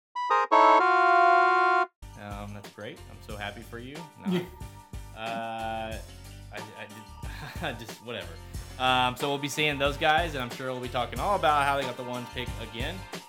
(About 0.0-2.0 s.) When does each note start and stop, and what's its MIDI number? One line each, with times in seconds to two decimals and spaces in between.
0.16 0.29 83
0.30 0.44 68
0.30 0.44 70
0.30 0.44 72
0.30 0.44 82
0.30 0.44 87
0.51 0.78 63
0.51 0.78 64
0.51 0.78 69
0.51 0.78 73
0.51 0.78 85
0.79 1.83 65
0.79 1.83 66
0.79 1.83 77